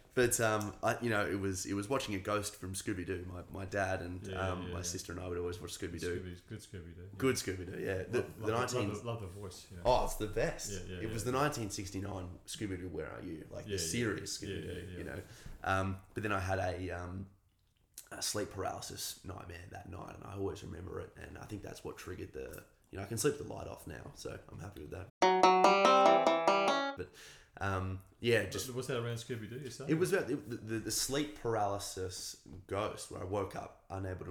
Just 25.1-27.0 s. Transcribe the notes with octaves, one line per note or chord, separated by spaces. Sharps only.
F#3
F#3
G3
C4
E3
E3
G3
C#4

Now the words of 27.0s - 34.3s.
But um, yeah, just was that around Scooby Doo? You say? it was about the, the, the sleep paralysis ghost where I woke up unable to